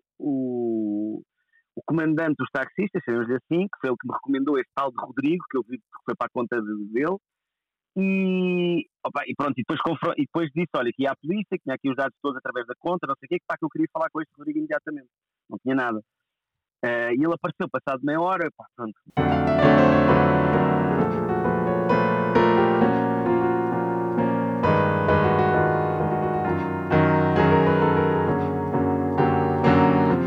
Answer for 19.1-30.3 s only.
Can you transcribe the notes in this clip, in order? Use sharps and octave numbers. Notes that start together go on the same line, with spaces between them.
F2 D3 F#3 A3 D4 F#5
F5
E5
D5
F2 D3 F#3 A3 D4 C#5
C5
C#5
F2 D3 F#3 A3 D4 B4
F2 D3 F#3 A3 D4 A#4
G#4
A#2 F3 A3 A4
G#4
F#4
A#2 F3 A3 B4
C#5
A#2 F3 A3 B4
A#2 F3 A3 A#4
G4
A#2 F3 A#3 C#4 F#4
A#2 F3 A#3 C#4 F4
F#4
A#2 F3 A#3 C#4
A#2 F3 A#3 C#4
G2 D#3 G#3 B4
G2 D#3 G#3 B4
F#4
F#4
G2 D#3 G#3 F4
G2 D#3 G#3 F#4
F#4
F#4
F#4
F#2 D#3 F#3 F4
F#2 D#3 F#3 F#4
F#2 D#3 F#3 G#4
A#4
B4
F#2 D#3 F#3 A4
A#4
G#4
F#2 D3 F#3 A#3 C#4
F#2 D3 F#3 A#3 C#4
F#2 D3 F#3 A#3 C#4 G4
F#2 D3 F#3 A#3 C#4
C3 F3